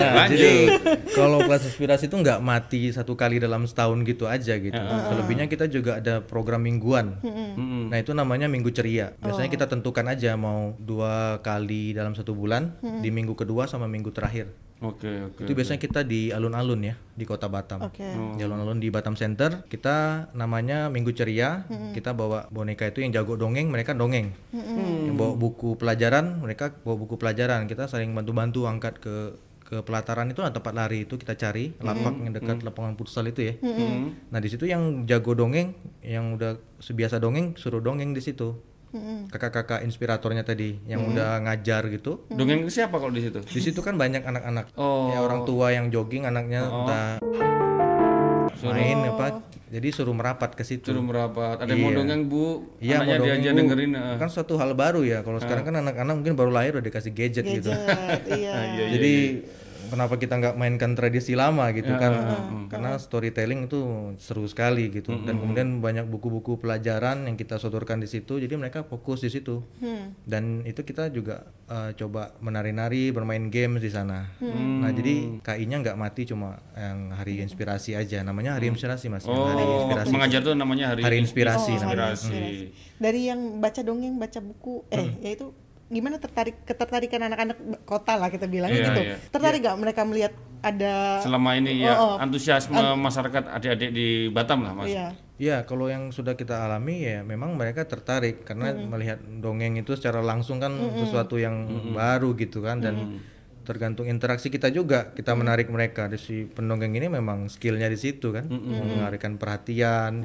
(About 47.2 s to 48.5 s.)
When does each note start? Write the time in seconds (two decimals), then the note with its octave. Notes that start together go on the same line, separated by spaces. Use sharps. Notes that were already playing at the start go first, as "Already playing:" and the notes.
47.21 A3 A#4
47.40 D3 A4
47.60 A3 G4
47.79 D3 F4
47.99 A3 E4
48.19 D3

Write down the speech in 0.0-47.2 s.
Nah, Lanjut. jadi kalau kelas inspirasi itu nggak mati satu kali dalam setahun gitu aja gitu. Selebihnya kita juga ada program mingguan. Mm-mm. Nah itu namanya minggu ceria. Biasanya kita tentukan aja mau dua kali dalam satu bulan di minggu kedua sama minggu terakhir. Oke, oke. Itu biasanya kita di alun-alun ya di kota Batam. Oke. Di alun-alun di Batam Center kita namanya Minggu Ceria. Kita bawa boneka itu yang jago dongeng mereka dongeng. Yang bawa buku pelajaran mereka bawa buku pelajaran. Kita saling bantu-bantu angkat ke ke pelataran itu nah, tempat lari itu kita cari lapak yang dekat lapangan futsal itu ya. Nah di situ yang jago dongeng, yang udah sebiasa dongeng suruh dongeng di situ. Kakak-kakak inspiratornya tadi yang udah ngajar gitu. Dongeng ke siapa kalau di situ? Di situ kan banyak anak-anak Oh. ya orang tua yang jogging anaknya udah